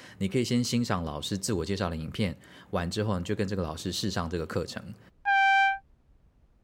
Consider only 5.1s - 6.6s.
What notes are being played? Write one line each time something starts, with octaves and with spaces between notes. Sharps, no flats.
G5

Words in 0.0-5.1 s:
你可以先欣赏老师自我介绍的影片，完之后你就跟这个老师试上这个课程。